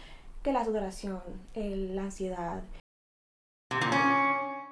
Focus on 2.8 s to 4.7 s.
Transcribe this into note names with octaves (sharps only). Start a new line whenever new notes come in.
C3
A#2
C#4